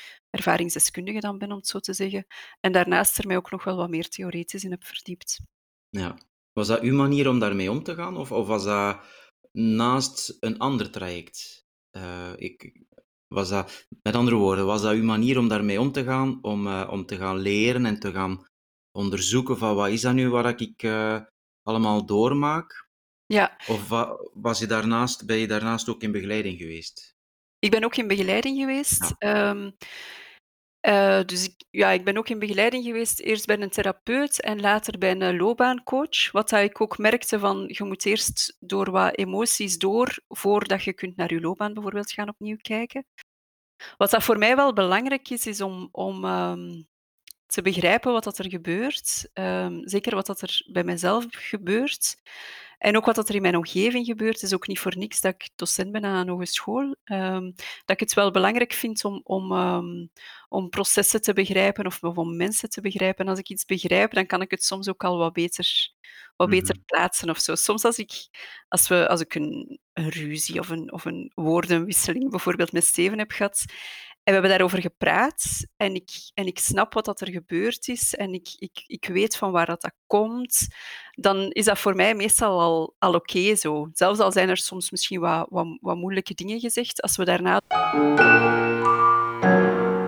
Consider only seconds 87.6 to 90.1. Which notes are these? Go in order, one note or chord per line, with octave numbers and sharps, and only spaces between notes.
F#5 G#5 D#6
D3
A#2 A#3 G5 G#5 F#6 E7
B5 D6
B1 F#2 A#4 F#5 G#6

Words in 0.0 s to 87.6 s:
ervaringsdeskundige dan ben, om het zo te zeggen. En daarnaast er mij ook nog wel wat meer theoretisch in heb verdiept. Ja. Was dat uw manier om daarmee om te gaan? Of, of was dat naast een ander traject? Uh, ik, was dat, met andere woorden, was dat uw manier om daarmee om te gaan? Om, uh, om te gaan leren en te gaan onderzoeken van wat is dat nu waar ik uh, allemaal doormaak? Ja. Of was je daarnaast, ben je daarnaast ook in begeleiding geweest? Ik ben ook in begeleiding geweest. Ja. Um, uh, dus ik, ja, ik ben ook in begeleiding geweest, eerst bij een therapeut en later bij een loopbaancoach. Wat dat ik ook merkte van, je moet eerst door wat emoties door, voordat je kunt naar je loopbaan bijvoorbeeld gaan opnieuw kijken. Wat dat voor mij wel belangrijk is, is om, om um, te begrijpen wat dat er gebeurt. Um, zeker wat dat er bij mezelf gebeurt. En ook wat er in mijn omgeving gebeurt, is ook niet voor niks dat ik docent ben aan een hogeschool. Ehm, dat ik het wel belangrijk vind om, om, ehm, om processen te begrijpen of, om mensen te begrijpen. En als ik iets begrijp, dan kan ik het soms ook al wat beter, wat beter Mhm. plaatsen of zo. Soms als ik, als we, als ik een, een ruzie of een, of een woordenwisseling bijvoorbeeld met Steven heb gehad, we hebben daarover gepraat en ik, en ik snap wat dat er gebeurd is en ik, ik, ik weet van waar dat, dat komt, dan is dat voor mij meestal al, al oké zo. Zelfs al zijn er soms misschien wat, wat, wat moeilijke dingen gezegd, als we daarna